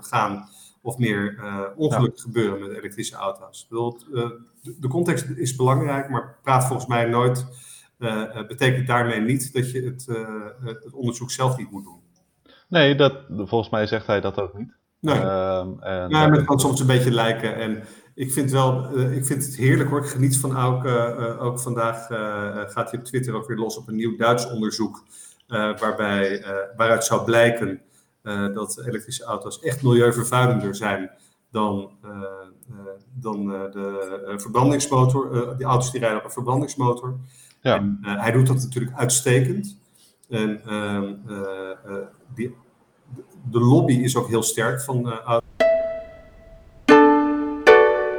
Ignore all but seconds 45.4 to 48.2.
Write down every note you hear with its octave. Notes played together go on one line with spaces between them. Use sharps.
E5
D4 A4 A5
F#4 A4 B4 D5